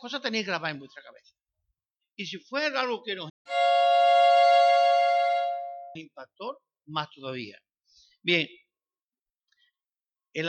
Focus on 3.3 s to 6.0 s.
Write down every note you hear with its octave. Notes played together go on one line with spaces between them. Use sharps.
C#5 F5